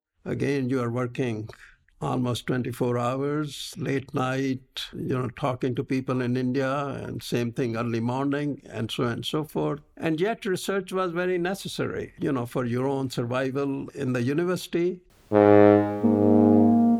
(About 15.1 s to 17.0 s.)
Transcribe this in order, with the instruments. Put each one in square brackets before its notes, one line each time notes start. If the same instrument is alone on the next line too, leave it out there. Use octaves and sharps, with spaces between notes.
[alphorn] G#2
[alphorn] G#2 [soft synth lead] A#3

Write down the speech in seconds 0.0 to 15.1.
again, you are working almost 24 hours, late night, you know, talking to people in India, and same thing early morning, and so on and so forth. And yet, research was very necessary, you know, for your own survival in the university